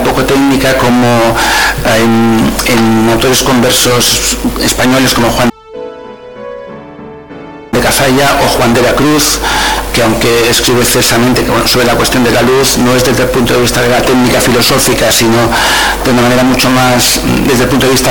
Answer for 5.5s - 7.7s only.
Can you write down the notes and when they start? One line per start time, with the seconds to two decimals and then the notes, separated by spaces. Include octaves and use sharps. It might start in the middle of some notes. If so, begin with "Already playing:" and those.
Already playing: A4
5.73 C#3 G#3 B3 E4 B4
6.04 B2 G#3 B3
6.35 B2 G#3 B3 C#5
6.67 E2 D3 F#3 A4
6.98 E2 D3 F#3
7.30 F#2 C#3 E3 B3 D4 A4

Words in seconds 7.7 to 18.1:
de Cazalla o Juan de la Cruz, que aunque escribe cesamente sobre la cuestión de la luz, no es desde el punto de vista de la técnica filosófica, sino de una manera mucho más desde el punto de vista